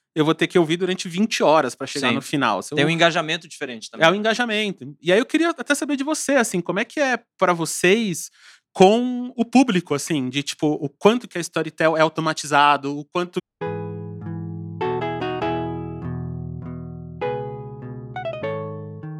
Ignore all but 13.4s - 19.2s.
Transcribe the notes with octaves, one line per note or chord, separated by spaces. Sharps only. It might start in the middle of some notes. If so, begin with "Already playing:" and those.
G#2 E3 G#4 B4
G#2 E3
E2 B2 F#4 A4
E4 G#4
D#4 F#4
E2 B2 E4 G#4
E2 B2
E2 B2
C#2 B2 G#4 B4
C#2 B2
F#5
E5
D#5
G#2 D#3 A4 C#5
D#3